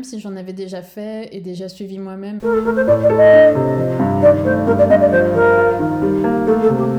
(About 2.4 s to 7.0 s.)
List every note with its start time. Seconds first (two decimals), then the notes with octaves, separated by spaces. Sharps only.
2.42 A3 A#4
2.53 A4
2.65 A3 A#4
2.76 C5
2.87 A2 D5
3.03 D5
3.10 A4
3.17 D#5
3.33 D4
3.55 C3
3.77 F3
3.99 G2
4.22 D#3 D5
4.45 A3 C5
4.67 G2 A#4
4.78 D5
4.90 G2 D#5
5.01 D5
5.12 F3 C5
5.35 F3 A#4
5.57 F4
5.79 D#3
6.02 G3
6.24 A#3
6.47 A3 A4
6.62 A4
6.69 C3
6.77 G4